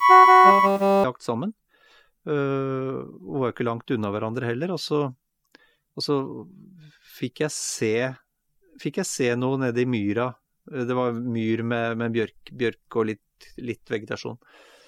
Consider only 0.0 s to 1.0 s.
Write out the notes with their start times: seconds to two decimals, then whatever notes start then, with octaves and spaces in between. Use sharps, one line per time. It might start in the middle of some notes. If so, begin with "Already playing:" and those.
Already playing: B5 C#6
0.10 F#4
0.27 F#4
0.45 G3
0.62 G3
0.80 G3